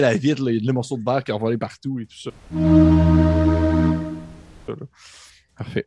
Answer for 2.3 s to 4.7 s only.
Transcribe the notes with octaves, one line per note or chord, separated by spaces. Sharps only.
E2 D#4